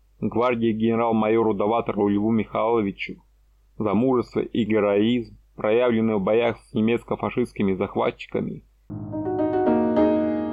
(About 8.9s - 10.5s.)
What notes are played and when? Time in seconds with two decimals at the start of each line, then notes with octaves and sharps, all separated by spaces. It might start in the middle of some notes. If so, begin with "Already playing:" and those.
Already playing: A#1 G#2 D#3
9.12 D#4
9.25 F#4
9.39 D#4
9.53 F#4
9.66 A#3 D#4
9.96 D#4 G#4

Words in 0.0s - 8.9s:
гвардии генерал-майору Даватору Льву Михайловичу за мужество и героизм, проявленные в боях с немецко-фашистскими захватчиками,